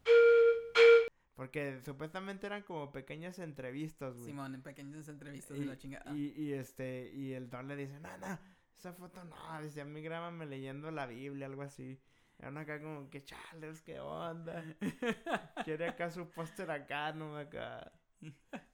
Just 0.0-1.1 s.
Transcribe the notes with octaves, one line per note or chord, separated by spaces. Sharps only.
A#4
A#4